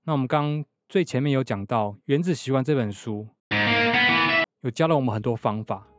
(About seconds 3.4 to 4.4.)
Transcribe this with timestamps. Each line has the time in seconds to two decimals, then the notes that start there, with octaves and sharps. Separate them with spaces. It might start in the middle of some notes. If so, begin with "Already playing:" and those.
3.52 G#2
3.67 A#3
3.94 B3
4.09 E3
4.30 E5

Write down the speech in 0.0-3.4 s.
那我们刚最前面有讲到《原子习惯》这本书，